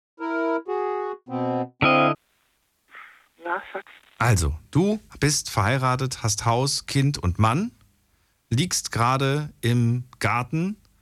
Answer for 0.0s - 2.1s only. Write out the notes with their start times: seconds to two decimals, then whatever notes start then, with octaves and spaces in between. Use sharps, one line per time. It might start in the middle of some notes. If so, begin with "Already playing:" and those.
0.20 E4 A#4
0.68 F#4 G#4
1.29 B2 B3 C4
1.82 D3 C4 E4 D#5 F5